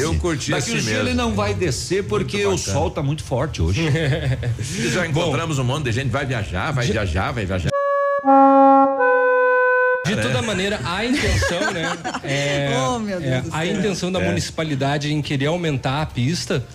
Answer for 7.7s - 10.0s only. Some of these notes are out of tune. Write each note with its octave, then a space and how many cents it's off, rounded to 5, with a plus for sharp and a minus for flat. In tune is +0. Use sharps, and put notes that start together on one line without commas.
C#5 +30
C#4 -30
B4 +30